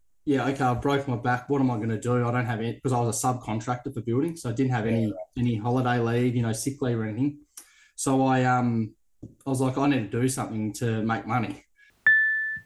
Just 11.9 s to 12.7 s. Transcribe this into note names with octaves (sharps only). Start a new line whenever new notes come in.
A6